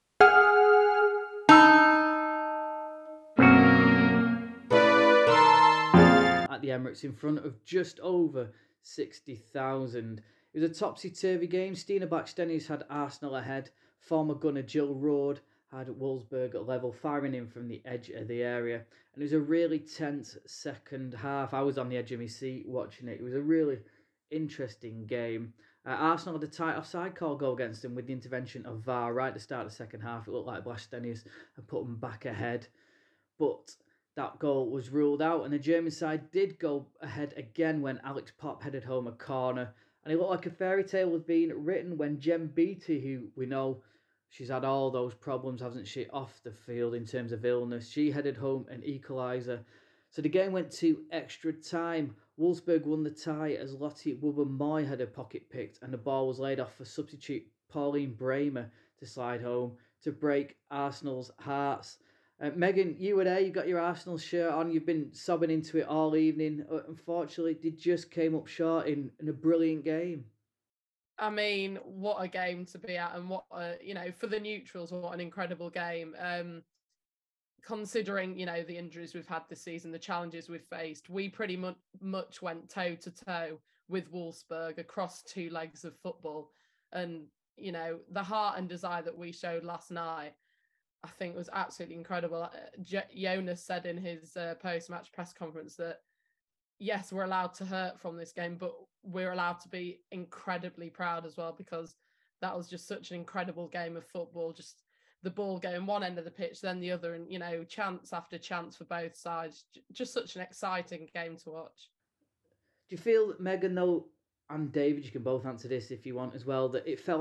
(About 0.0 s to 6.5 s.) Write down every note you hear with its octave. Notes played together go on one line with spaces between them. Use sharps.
G#4 F#5 F6
D#4 A5 E6
B1 F#2 A#3 C4 F#4 A#4
C#3 A3 E4 B4 D5
D#3 D#4 A#4 A5 C6 E6
F2 A#2 G#4 F5 A6